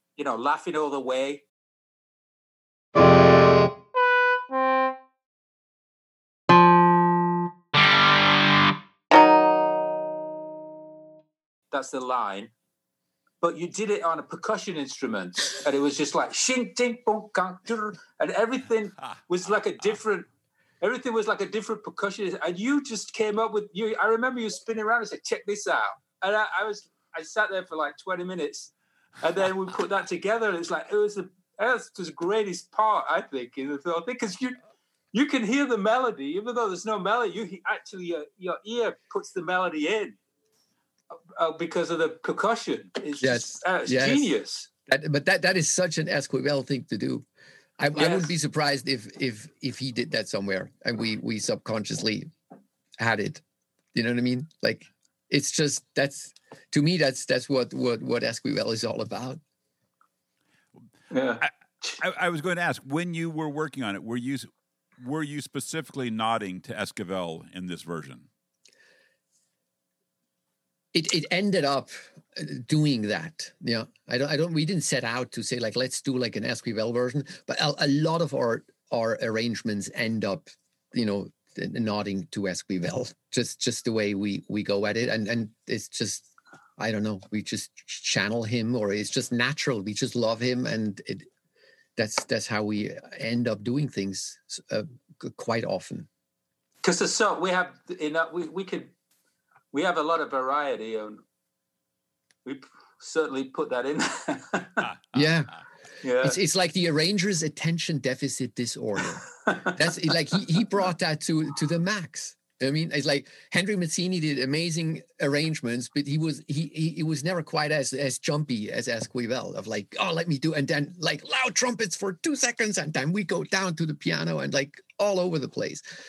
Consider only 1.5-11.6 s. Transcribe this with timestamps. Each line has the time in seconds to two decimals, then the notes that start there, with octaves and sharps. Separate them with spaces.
2.96 F2 C3 G#3 A3 D5
3.95 B4
4.52 C4
6.49 F3
7.74 D3 G3
9.11 D#3 F#3 D#4